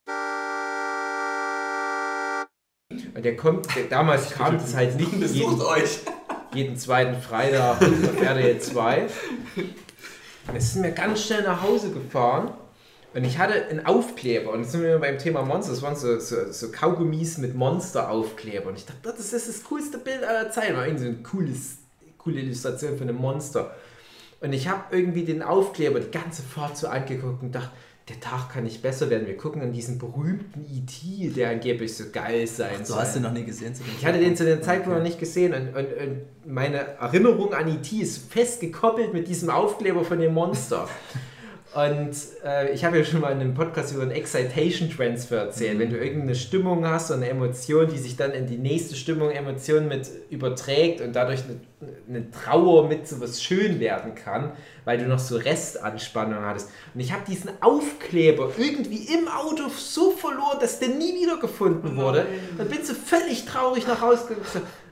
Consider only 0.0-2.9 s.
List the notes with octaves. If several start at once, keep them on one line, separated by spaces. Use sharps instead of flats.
D4 G4 A#4